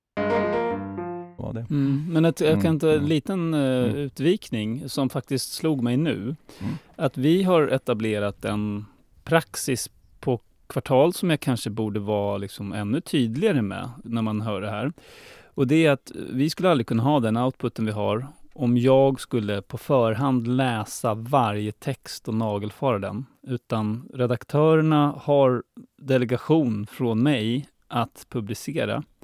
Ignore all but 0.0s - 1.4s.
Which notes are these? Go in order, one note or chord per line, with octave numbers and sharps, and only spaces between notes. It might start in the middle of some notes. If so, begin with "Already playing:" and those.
G2 G#3
A#3
G#3
F3
A#3
G2
F3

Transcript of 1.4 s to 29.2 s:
Va? Det. Mm. Men ett, jag kan Mm, ta en mm. liten eh, Mm. utvikning som faktiskt slog mig nu. Mm. Att vi har etablerat en praxis på kvartal som jag kanske borde vara liksom ännu tydligare med när man hör det här. Och det är att vi skulle aldrig kunna ha den outputen vi har om jag skulle på förhand läsa varje text och nagelfara den. Utan redaktörerna har delegation från mig att publicera.